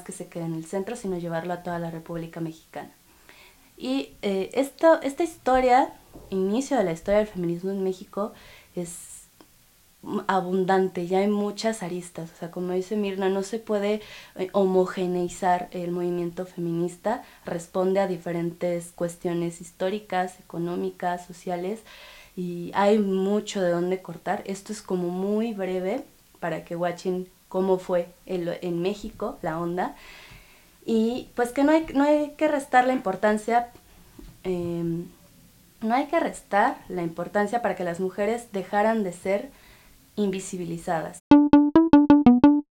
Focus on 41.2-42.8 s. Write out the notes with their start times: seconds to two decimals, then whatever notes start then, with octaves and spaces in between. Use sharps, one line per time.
41.31 D4
41.53 D4
41.76 E4
41.93 D4
42.10 D4
42.26 B3
42.44 D4